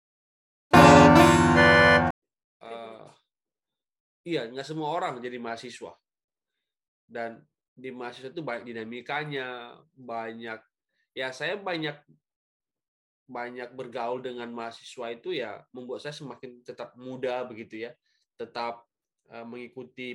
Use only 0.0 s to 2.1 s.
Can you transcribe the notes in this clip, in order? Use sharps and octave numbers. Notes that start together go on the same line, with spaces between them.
G1 E2 C#3 D4 F4
E4 F4
B4 D5 C6